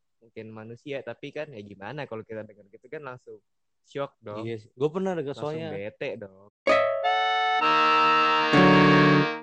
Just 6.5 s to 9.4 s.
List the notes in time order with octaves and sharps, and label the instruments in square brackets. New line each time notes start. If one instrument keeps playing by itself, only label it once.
[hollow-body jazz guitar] C#5 D#5 E5
[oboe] A4 [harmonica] F#5
[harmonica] D#3 A#3 A#5 [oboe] E6
[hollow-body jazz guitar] D3 F#3 [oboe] C#5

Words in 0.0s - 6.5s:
mungkin manusia, tapi kan ya gimana kalau kita dengar gitu kan langsung shock dong. iya gue pernah dengar Langsung soalnya bete dong.